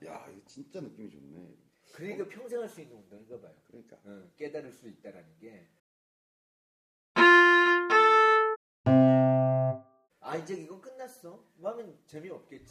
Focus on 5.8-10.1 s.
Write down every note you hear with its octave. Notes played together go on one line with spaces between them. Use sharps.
F4
A4
C3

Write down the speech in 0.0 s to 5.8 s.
야, 이거 진짜 느낌이 좋네. 그러니까 평생 할 수 있는 운동인가 봐요. 그러니까 응, 깨달을 수 있다라는 게.